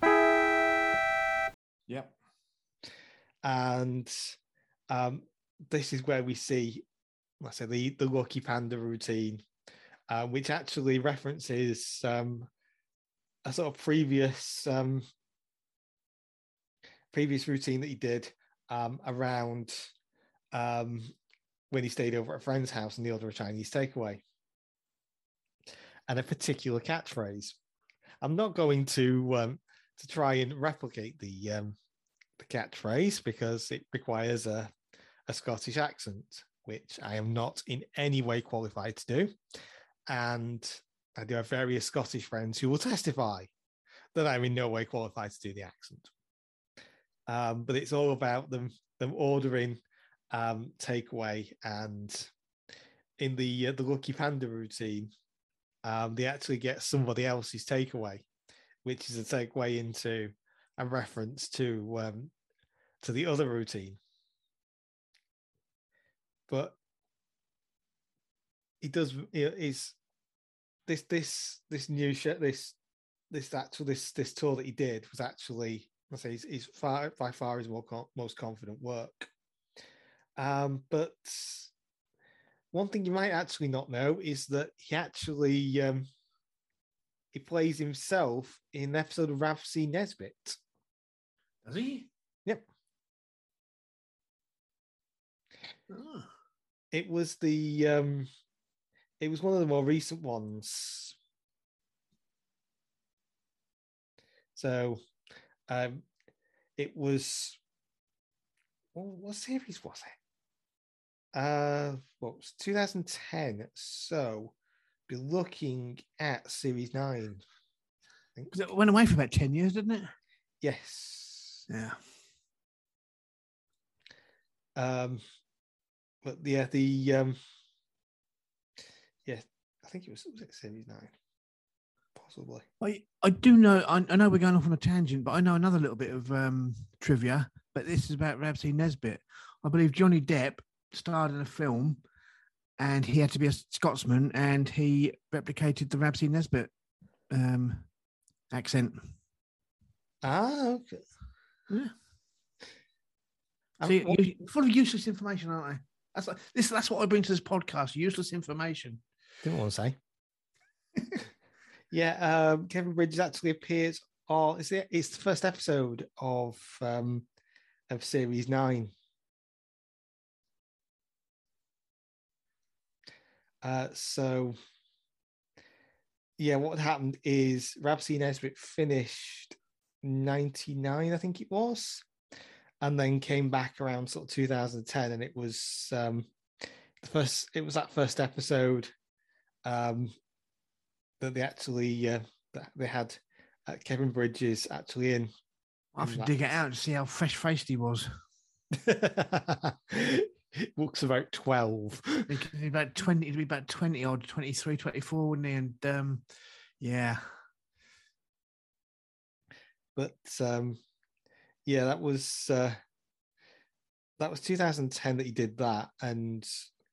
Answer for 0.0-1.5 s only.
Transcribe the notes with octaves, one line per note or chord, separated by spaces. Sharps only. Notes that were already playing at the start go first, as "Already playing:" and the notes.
E4 G#4 E5 G5